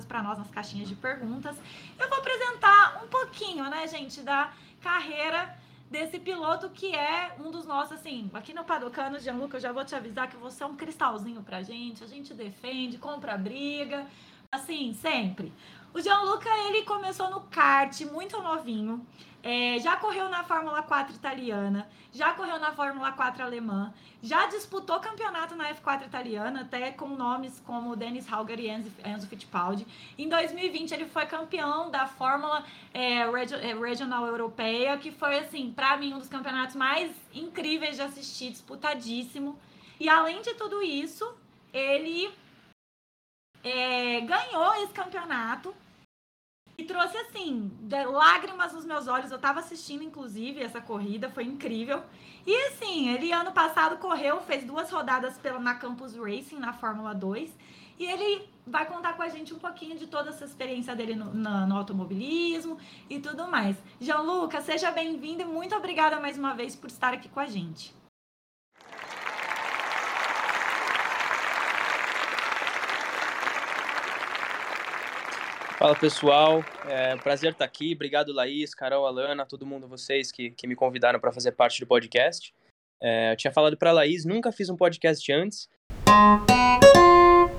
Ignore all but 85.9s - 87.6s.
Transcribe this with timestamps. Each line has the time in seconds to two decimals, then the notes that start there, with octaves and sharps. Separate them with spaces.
86.07 G#3
86.48 B3
86.82 C#5
86.94 F4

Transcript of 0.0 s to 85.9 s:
para nós nas caixinhas de perguntas. Eu vou apresentar um pouquinho, né, gente, da carreira desse piloto que é um dos nossos, assim, aqui no Padocano, Gianluca, eu já vou te avisar que você é um cristalzinho pra gente, a gente defende, compra briga, assim, sempre. O Gianluca, ele começou no kart muito novinho, é, já correu na Fórmula 4 italiana, já correu na Fórmula 4 alemã, já disputou campeonato na F4 italiana, até com nomes como Dennis Hauger e Enzo, Enzo Fittipaldi. Em 2020, ele foi campeão da Fórmula é, é, Regional Europeia, que foi, assim, para mim, um dos campeonatos mais incríveis de assistir, disputadíssimo. E além de tudo isso, ele é, ganhou esse campeonato e trouxe assim, lágrimas nos meus olhos. Eu tava assistindo, inclusive, essa corrida, foi incrível. E assim, ele ano passado correu, fez duas rodadas pela, na Campus Racing, na Fórmula 2. E ele vai contar com a gente um pouquinho de toda essa experiência dele no, no, no automobilismo e tudo mais. Lucas, seja bem-vindo e muito obrigada mais uma vez por estar aqui com a gente. Fala pessoal, é um prazer estar aqui. Obrigado, Laís, Carol, Alana, todo mundo, vocês que, que me convidaram para fazer parte do podcast. É, eu tinha falado para Laís, nunca fiz um podcast antes,